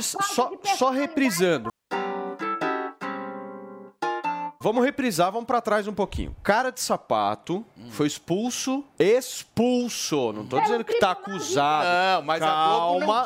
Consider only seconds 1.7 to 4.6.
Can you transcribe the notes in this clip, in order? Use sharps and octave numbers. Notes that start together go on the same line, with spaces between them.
F#2 G3 B3 C#4 G4 A#5
G3 E4 A4
C#4 E4 F#4 G4 A4 D#5
B2 G3 G#3 C4 C#4
F4 A#4 D#5 G#5
F2 D4 A5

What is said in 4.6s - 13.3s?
Vamos reprisar, vamos pra trás um pouquinho. Cara de sapato Hum. foi expulso. Expulso. Não tô dizendo que tá acusado. Não, mas a Globo não Calma.